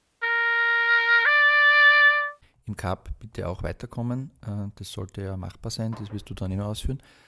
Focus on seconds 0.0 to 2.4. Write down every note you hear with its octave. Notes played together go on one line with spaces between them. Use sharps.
A#4
D5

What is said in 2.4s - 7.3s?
im Cup bitte auch weiterkommen. Äh, das sollte ja machbar sein, das wirst du dann noch ausführen.